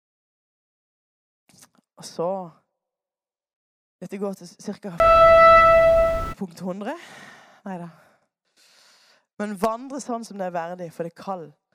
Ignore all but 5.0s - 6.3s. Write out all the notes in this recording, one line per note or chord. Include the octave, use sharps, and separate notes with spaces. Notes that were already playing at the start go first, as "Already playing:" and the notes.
Already playing: E5